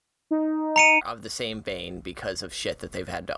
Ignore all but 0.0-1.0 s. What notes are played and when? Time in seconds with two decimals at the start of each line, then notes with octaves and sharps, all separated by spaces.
0.31 D#4
0.76 A#5 C#7 D#7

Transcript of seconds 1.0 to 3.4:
of the same vein because of shit that they've had to